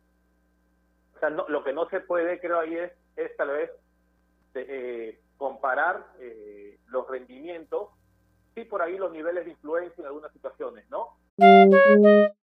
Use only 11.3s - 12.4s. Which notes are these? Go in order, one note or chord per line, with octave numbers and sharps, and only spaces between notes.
G3 F5
C#5
G#3
D#5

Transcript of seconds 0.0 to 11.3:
O sea, no- lo que no se puede, creo, ahí es, es tal vez eh, comparar eh, los rendimientos, sí por ahí los niveles de influencia en algunas situaciones, ¿no?